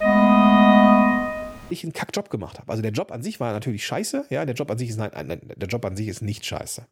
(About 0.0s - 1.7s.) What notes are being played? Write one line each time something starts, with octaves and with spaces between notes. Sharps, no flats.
G#3 A3 B3 D#5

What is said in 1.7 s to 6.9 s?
ich einen Kackjob gemacht habe. Also der Job an sich war natürlich scheiße, ja, der Job an sich ist nein, nein, der Job an sich ist nicht scheiße,